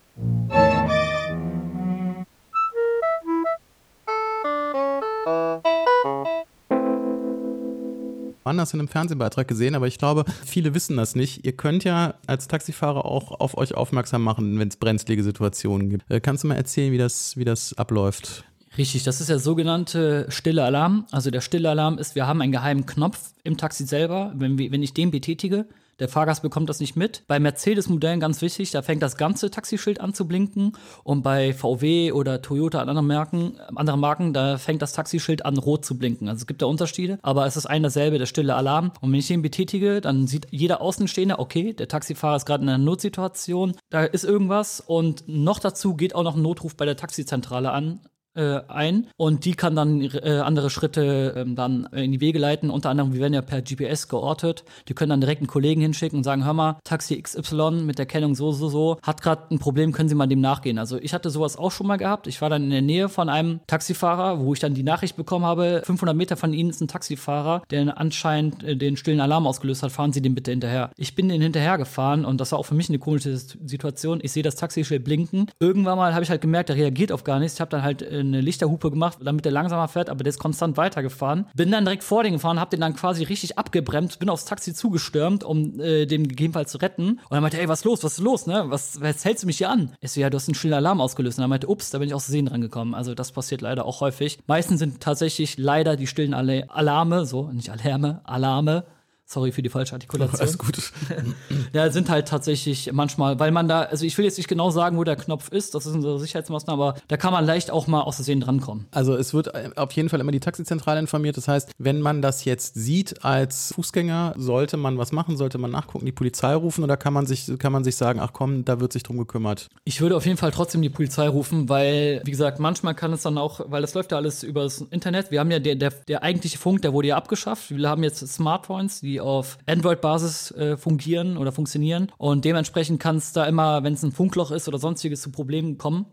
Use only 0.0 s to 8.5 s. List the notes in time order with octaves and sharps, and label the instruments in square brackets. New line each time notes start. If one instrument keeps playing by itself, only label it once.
[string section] A#1
E2 A2 D#3 C#5 A5 E6
D#5 D6 A6
E2 F3
F#3
[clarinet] E6
A#4
E5
E4
E5
[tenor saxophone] A4
D4
C#4
A4
E3
E4
B4
C#3
E4
[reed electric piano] A3 C4 E4 B4